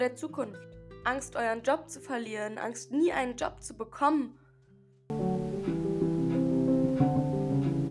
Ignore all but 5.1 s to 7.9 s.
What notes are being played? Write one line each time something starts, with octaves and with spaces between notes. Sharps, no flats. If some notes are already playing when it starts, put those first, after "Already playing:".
Already playing: D3 A3
F#3
F#3
G3
E3
G3
E3
C3
C4
C3
C4
D3
D3
D3
G3
C#3
E3